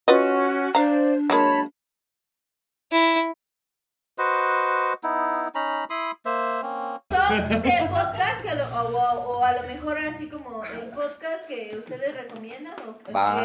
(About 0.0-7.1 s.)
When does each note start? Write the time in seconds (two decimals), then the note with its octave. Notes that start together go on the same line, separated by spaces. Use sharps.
0.08 C#4 F4 F#4 B4 D#5
0.75 D4 C5 D5 F5 A#5
1.30 F#3 G#3 A#3 C#5 A5 B5
2.93 E4
4.18 F#4 B4 C5 D#5
5.03 B3 D#4 E4
5.55 C#4 D#4 A#5 B5
5.90 E4 B5 C6 D#6
6.25 A#3 C5 E5
6.62 A#3 C4 C#4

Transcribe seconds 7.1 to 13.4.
Top de podcast que lo- o, o- o a lo mejor así como el podcast que ustedes recomiendan o Va.